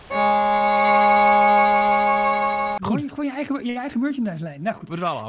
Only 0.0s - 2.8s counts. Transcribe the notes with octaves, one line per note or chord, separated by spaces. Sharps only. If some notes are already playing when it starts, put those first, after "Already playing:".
G#3 C#5